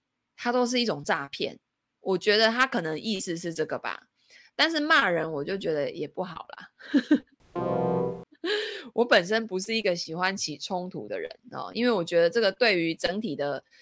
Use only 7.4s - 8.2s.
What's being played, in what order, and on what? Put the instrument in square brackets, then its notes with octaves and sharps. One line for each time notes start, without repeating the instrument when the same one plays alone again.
[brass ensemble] C2 B2 [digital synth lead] F3